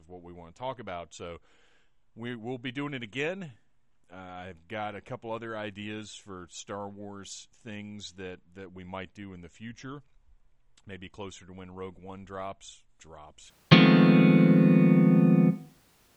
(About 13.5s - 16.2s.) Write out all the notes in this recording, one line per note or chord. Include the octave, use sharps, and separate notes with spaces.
D#3 F3 G#3 A3 B3 C4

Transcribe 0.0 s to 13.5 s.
of what we want to talk about. So we will be doing it again. Uh, I've got a couple other ideas for Star Wars things that, that we might do in the future maybe closer to when Rogue One drops. Drops.